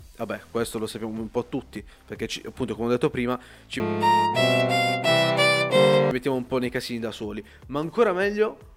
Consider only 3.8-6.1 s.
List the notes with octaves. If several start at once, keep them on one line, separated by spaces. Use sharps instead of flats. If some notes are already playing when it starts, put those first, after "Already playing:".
Already playing: G#2 F3 A3
A#5
B2 G3 C4 E5
F5
C3 E3 G3 E5
D5
D3 G3 A#3 C5